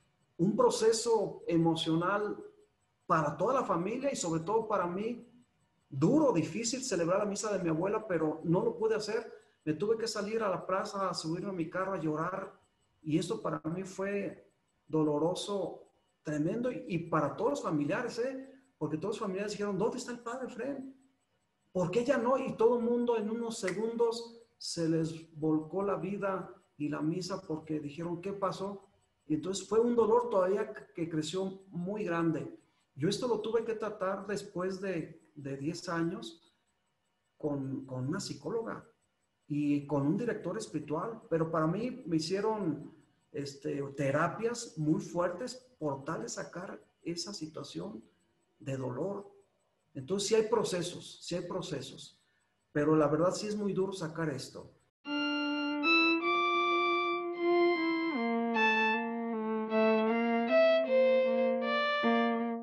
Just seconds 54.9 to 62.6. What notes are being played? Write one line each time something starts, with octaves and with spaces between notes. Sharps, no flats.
D4 F6
E4 E6
F4 D6
F4 C6
E4
A#3
A3 A5
A#3
A3
A3 E5
A#3 F5
C4 E5
A#3 C5
A#3
D5
A#3